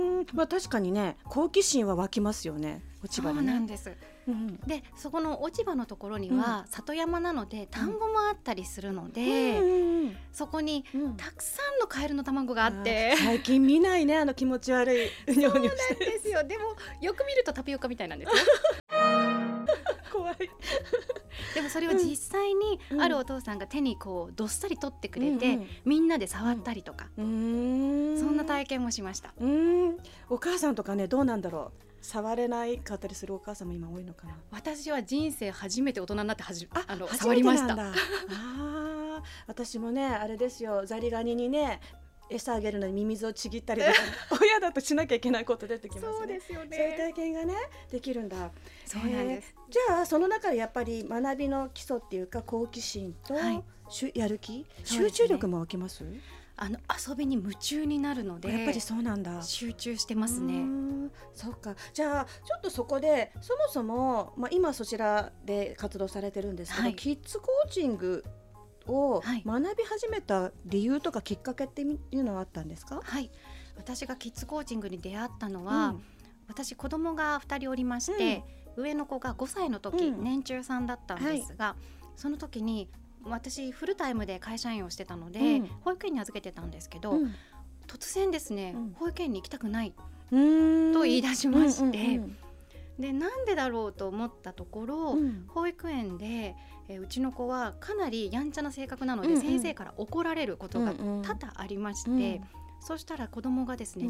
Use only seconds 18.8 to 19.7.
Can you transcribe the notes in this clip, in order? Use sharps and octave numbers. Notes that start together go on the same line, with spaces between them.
E3 G3 A#3 D#5